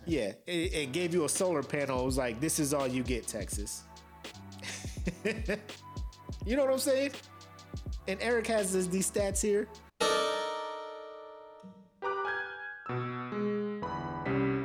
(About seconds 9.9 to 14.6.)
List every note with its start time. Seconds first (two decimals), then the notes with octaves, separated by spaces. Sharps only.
10.01 D4 D#4 A4 A#4
12.02 G4 B4 A#5 D6 F#6
12.25 G#5 F6 G6 G#6
12.86 B2 E6
13.32 G#3
13.81 G1 E2 B4 B5
14.26 C2 G3 C#4 B6